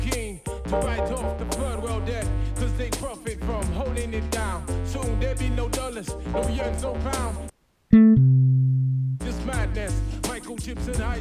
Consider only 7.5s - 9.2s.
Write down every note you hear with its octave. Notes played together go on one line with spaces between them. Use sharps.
A3
C3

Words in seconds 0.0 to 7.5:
keen to write off the third world debt, cause they profit from holding it down. Soon there'll be no dollars, no yens, no pound,